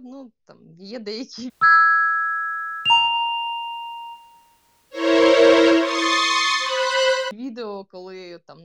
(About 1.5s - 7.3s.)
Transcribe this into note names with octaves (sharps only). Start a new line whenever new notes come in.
E6 G#6
A#5 F7
E4 A#4 C5 C#5
C6 C#6 D#6 A6 C7
C5 B5 F#6